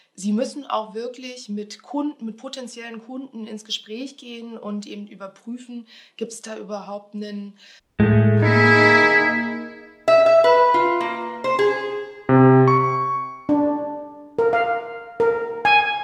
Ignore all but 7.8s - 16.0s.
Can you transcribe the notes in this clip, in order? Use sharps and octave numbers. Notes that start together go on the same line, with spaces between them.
A2 G#3 A3
A#3 D#4 E4 G#4
E5
E5
B4
F4
A#3
C5
G#4
C3
C#6
D4
A#4
F5
A#4
G#5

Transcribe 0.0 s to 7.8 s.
Sie müssen auch wirklich mit Kunden, mit potenziellen Kunden ins Gespräch gehen und eben überprüfen, gibt es da überhaupt einen,